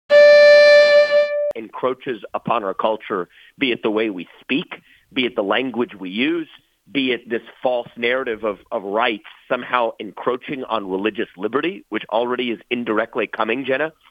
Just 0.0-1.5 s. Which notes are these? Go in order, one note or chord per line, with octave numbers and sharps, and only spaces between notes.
D5